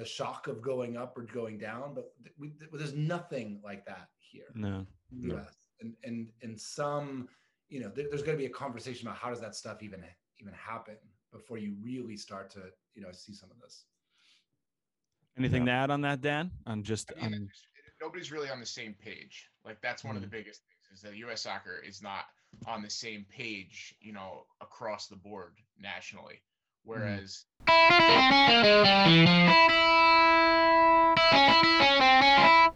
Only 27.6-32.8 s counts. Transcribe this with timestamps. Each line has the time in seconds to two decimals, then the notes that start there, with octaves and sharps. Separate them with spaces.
27.68 E4
27.90 F4
28.00 E4
28.09 A#3
28.15 C4
28.31 C#4
28.48 A#3
28.63 G#3
28.84 G3
29.06 E3
29.26 F3
29.48 E4
29.69 E4
31.17 E4
31.33 C#4
31.48 E4
31.64 E4
31.80 C#4
32.01 C4
32.22 C#4
32.38 F4
32.44 E4